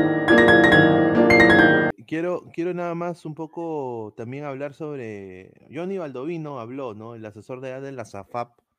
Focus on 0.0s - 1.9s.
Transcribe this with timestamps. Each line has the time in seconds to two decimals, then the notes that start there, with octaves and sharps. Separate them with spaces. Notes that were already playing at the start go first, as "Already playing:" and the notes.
Already playing: D#3 A#3 D4 G#6 A#6
0.28 A#3 D4 F4 G#6
0.38 A#6
0.48 G#6
0.64 A#6
0.71 D#3 G#6
1.15 A#3 D4 F4
1.30 C7
1.40 A#6
1.50 G#6
1.58 D#3 G6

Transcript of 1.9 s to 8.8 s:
Quiero, quiero nada más un poco también hablar sobre. Johnny Baldovino habló, ¿no? El asesor de, de la SAFAP,